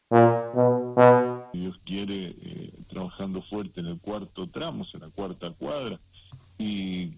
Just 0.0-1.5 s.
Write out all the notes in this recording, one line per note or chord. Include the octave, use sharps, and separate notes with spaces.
A#2
B2
B2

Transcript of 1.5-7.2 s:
Dios quiere, eh, trabajando fuerte en el cuarto tramo, en la cuarta cuadra, y